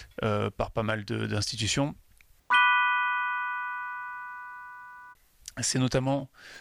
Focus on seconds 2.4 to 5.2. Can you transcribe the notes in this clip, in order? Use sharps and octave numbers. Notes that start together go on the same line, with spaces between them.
B5 D6 F#6 B6 D#7 G7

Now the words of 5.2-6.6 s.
C'est notamment